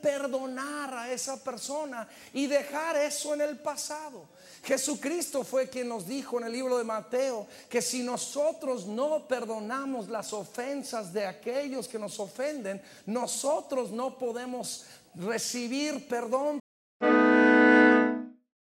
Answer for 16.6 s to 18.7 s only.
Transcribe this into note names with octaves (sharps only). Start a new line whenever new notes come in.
A3 B3 D#4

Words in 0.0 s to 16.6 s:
perdonar a esa persona y dejar eso en el pasado. Jesucristo fue quien nos dijo en el libro de Mateo que si nosotros no perdonamos las ofensas de aquellos que nos ofenden, nosotros no podemos recibir perdón